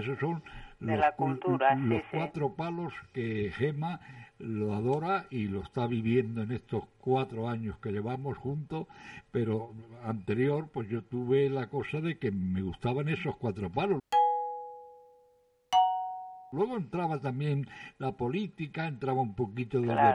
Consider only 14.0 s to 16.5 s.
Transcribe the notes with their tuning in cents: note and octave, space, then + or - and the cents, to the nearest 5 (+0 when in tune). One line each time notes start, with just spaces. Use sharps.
B4 +0 G#5 +5
F#5 +5 A#5 +0